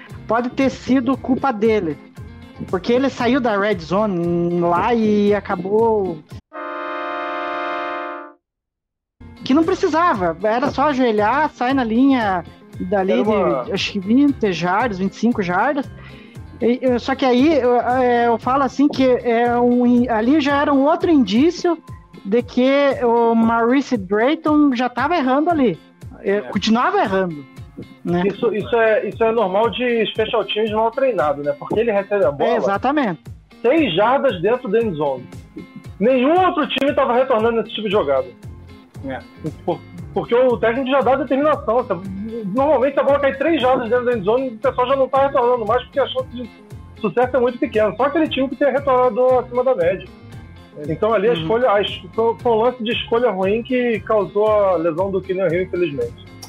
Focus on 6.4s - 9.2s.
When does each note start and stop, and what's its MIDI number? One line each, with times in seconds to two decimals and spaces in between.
6.55 8.32 62
6.55 8.32 64
6.55 8.32 65
6.55 8.32 72
6.55 8.32 75
6.55 8.32 77